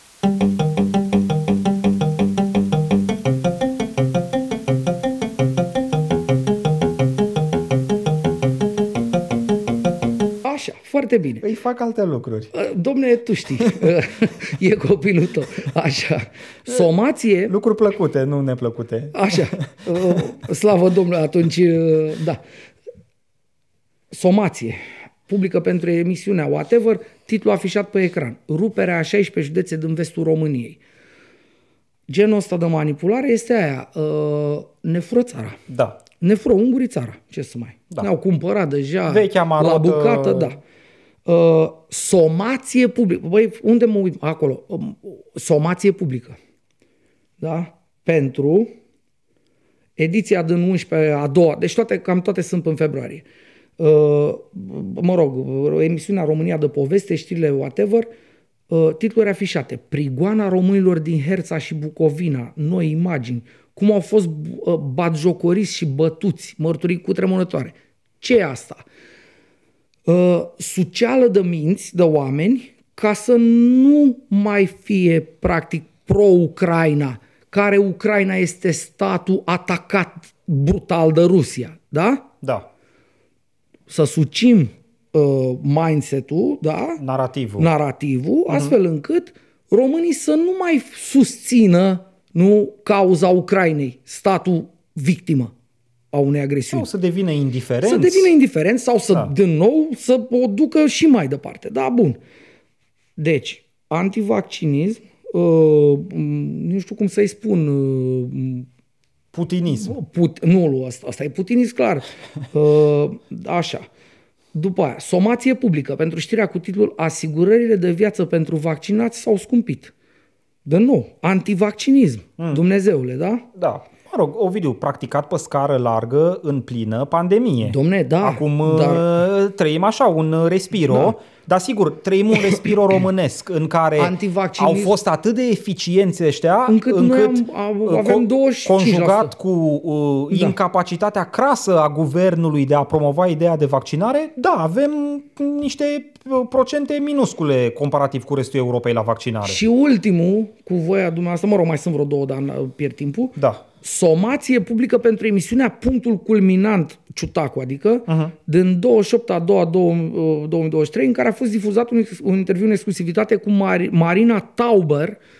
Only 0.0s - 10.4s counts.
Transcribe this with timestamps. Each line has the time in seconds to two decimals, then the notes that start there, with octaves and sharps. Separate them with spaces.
0.24 G3
0.41 G2
0.60 D#3
0.78 G2
0.94 G3
1.13 G2
1.30 D#3
1.48 G2
1.66 G3
1.84 G2
2.01 D#3
2.19 G2
2.38 G3
2.55 G2
2.73 D#3
2.91 G2
3.09 A3
3.26 C3
3.45 F3
3.61 C4
3.80 A3
3.98 C3
4.15 F3
4.33 C4
4.51 A3
4.68 C3
4.87 F3
5.04 C4
5.22 A3
5.39 C3
5.58 F3
5.75 C4
5.93 D#3
6.11 E2
6.29 C3
6.47 G#3
6.65 D#3
6.82 E2
6.99 C3
7.18 G#3
7.36 D#3
7.53 E2
7.71 C3
7.90 G#3
8.06 D#3
8.25 E2
8.43 C3
8.61 G#3
8.78 G#3
8.95 A#2
9.14 F3
9.31 A#2
9.49 G#3
9.68 A#2
9.85 F3
10.03 A#2
10.20 G#3